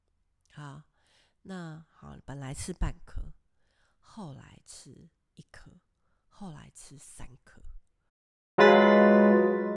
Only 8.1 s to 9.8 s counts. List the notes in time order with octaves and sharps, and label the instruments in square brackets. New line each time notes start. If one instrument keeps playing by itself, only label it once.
[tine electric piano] F#3 G#3 F4 B4 A6 B6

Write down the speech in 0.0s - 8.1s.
好，那好，本来吃半颗，后来吃一颗。后来吃三颗，